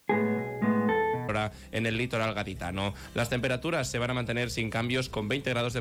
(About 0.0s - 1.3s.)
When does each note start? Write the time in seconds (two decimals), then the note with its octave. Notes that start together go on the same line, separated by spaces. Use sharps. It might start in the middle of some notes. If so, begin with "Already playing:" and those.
0.09 A2 G#3 B3 G#4
0.36 B1
0.62 A2 G#3 B3
0.88 E2 A4
1.13 B2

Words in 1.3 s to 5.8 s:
hora en el litoral gaditano. Las temperaturas se van a mantener sin cambios con 20 grados de